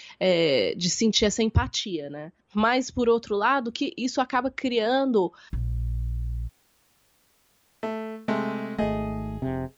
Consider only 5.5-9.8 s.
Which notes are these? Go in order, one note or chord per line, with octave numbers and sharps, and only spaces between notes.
A#1
A3
C3 G#3 A3
G#1 A3 G#4 D#5
F1 C3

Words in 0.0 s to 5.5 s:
é, de sentir essa empatia, né? Mas, por outro lado, que isso acaba criando